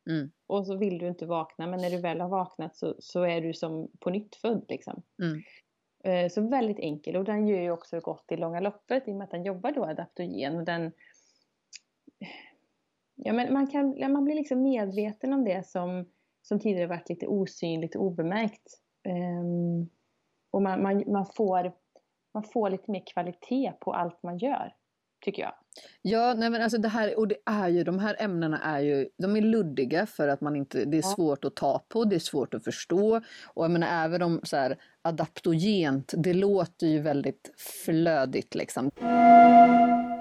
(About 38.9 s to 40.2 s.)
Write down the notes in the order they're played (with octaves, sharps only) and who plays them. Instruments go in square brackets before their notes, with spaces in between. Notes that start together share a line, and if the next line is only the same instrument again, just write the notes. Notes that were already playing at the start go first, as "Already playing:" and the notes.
[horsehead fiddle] B3 F5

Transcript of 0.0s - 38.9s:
Mm. Och så vill du inte vakna, men när du väl har vaknat så, så är du som på nytt född. Liksom. Eh, så väldigt enkel och den gör ju också gott i långa loppet i och med att den jobbar då adaptogen. Och den, ja, men man, kan, man blir liksom medveten om det som, som tidigare varit lite osynligt och obemärkt. Ehm, och man, man, man, får, man får lite mer kvalitet på allt man gör, tycker jag. Ja, nej men alltså det här, och det är ju, de här ämnena är ju, de är luddiga för att man inte, det är svårt att ta på, det är svårt att förstå. Och jag menar även om så här adaptogent, det låter ju väldigt flödigt liksom.